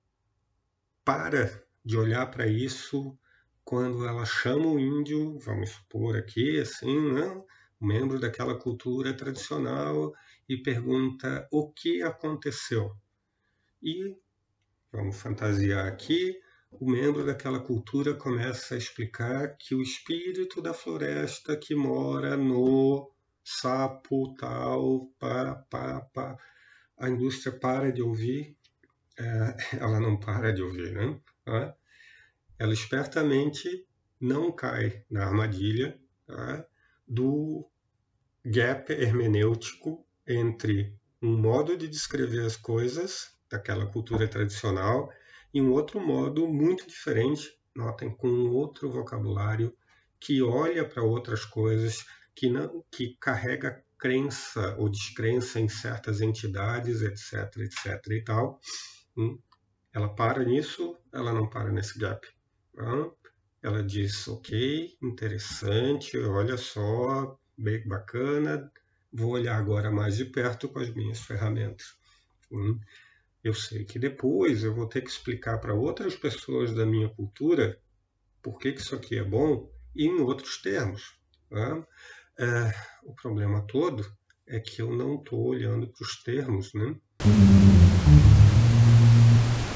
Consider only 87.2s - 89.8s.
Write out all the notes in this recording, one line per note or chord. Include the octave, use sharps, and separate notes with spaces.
G#2 G#3
G2 G3
G2 G3
F3
G2 G3
F2 F3
D2 D3
G#2
G#2
A#2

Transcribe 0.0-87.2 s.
para de olhar para isso quando ela chama o índio, vamos supor aqui, assim, né, membro daquela cultura tradicional, e pergunta o que aconteceu. E, vamos fantasiar aqui, o membro daquela cultura começa a explicar que o espírito da floresta que mora no sapo tal, pá, pá, pá, a indústria para de ouvir, ela não para de ouvir, né? Ela espertamente não cai na armadilha do gap hermenêutico entre um modo de descrever as coisas daquela cultura tradicional e um outro modo muito diferente, notem, com outro vocabulário que olha para outras coisas, que, não, que carrega crença ou descrença em certas entidades, etc, etc e tal. Hum, ela para nisso, ela não para nesse gap. Ela diz, ok, interessante, olha só, bem bacana, vou olhar agora mais de perto com as minhas ferramentas. Hum, eu sei que depois eu vou ter que explicar para outras pessoas da minha cultura por que, que isso aqui é bom e em outros termos. Tá? É, o problema todo é que eu não estou olhando para os termos, né?